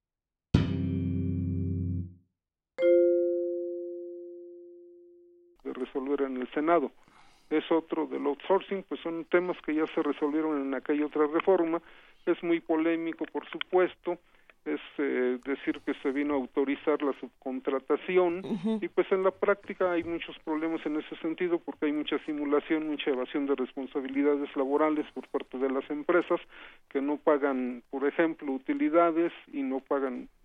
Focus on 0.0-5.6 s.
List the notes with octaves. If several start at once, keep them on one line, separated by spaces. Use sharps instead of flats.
F#2 C3 E3 G3
F4 C5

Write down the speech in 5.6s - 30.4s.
resolver en el Senado. Es otro del outsourcing, pues son temas que ya se resolvieron en aquella otra reforma. Es muy polémico, por supuesto, es eh, decir que se vino a autorizar la subcontratación y pues en la práctica hay muchos problemas en ese sentido porque hay mucha simulación, mucha evasión de responsabilidades laborales por parte de las empresas que no pagan, por ejemplo, utilidades y no pagan